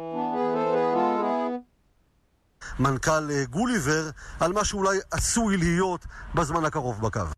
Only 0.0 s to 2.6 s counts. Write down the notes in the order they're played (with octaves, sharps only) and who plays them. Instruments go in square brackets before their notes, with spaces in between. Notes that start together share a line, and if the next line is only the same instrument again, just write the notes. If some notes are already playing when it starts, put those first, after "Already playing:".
Already playing: [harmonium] E3
B3 D4
G#4 B4
E3
A4 C5
B3
G#4 B4
G#3 F4 A4
B3 E4 G#4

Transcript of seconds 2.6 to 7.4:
מנכ"ל אה, גוליבר, על מה שאולי עשוי להיות בזמן הקרוב בקו.